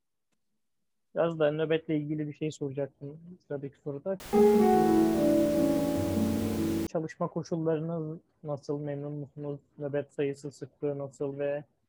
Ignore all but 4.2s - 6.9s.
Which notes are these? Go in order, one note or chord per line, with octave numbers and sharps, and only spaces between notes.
A3 G#4
A3
F#4
E3
E4
E3
E3 D4
E3
E3 C#4
E3
F#2
A3
F#2
E3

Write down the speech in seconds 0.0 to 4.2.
Biraz da nöbetle ilgili bir şey soracaktım sıradaki soruda.